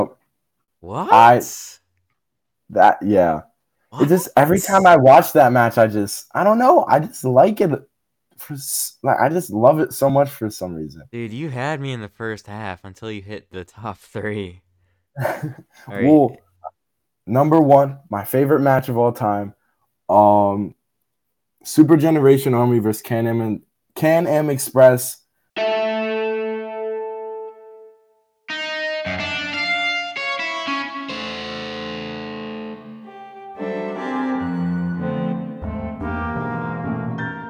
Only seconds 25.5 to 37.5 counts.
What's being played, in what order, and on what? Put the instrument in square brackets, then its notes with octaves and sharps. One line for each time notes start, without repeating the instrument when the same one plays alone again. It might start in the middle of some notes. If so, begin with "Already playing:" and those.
[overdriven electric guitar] A4 E5
D#4
F#2
D4
F5
C#5
E4
C#4
A3 C5
[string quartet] G4
F#3 G3 D4 A4 C5 E5
C4 G4 A#4 D5 G#5
F2 F3 F#6
D3 F3 A3 B3 C4
[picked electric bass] D#2 G#2 [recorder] A3 [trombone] C4
[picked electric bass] E2 [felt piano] G2 [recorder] A#3 [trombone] G4
[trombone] G#2 [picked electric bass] B2 E3
[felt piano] A1 A#2 [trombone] A3
[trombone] A#4 [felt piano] G6 A6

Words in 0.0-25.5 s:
Yep. What? I- That yeah. It just every time I watch that match, I just I don't know. I just like it. For like I just love it so much for some reason. Dude, you had me in the first half until you hit the top three. Right. well, number one, my favorite match of all time, um, Super Generation Army versus Can Am and Can Am Express